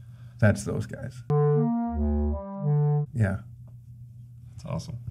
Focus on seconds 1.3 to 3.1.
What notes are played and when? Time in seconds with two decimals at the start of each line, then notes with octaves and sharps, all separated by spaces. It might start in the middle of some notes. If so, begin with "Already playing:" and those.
Already playing: D3
1.54 A#3
1.88 D2
2.23 G3
2.58 D3